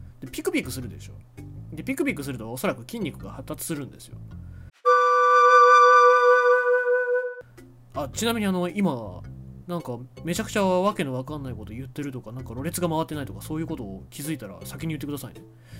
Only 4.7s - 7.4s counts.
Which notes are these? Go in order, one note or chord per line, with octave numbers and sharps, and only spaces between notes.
B4 D6